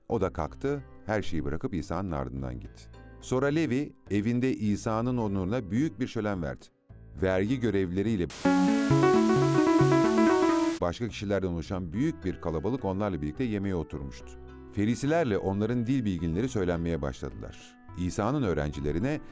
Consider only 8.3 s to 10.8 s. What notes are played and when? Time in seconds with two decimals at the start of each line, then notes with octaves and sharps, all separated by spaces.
8.45 F#3 C#4
8.68 A3
8.90 C#3 E4
9.03 F#4
9.14 A3 E4
9.29 F#4
9.36 C#3
9.42 E4
9.54 D#4 F#4
9.67 E4
9.79 C#3 F#4
9.92 E4
10.04 A3 F#4
10.18 E4
10.27 D#4 F#4
10.42 E4
10.49 D#4